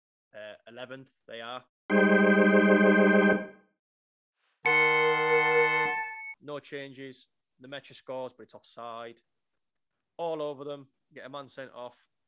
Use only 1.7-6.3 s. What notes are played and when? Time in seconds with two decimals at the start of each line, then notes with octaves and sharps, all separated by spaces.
1.90 G3 G#3 D#4 C5 G5
4.66 D#3 A#4 F#5 A5 C6 C#7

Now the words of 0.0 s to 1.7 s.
uh, 11th they are.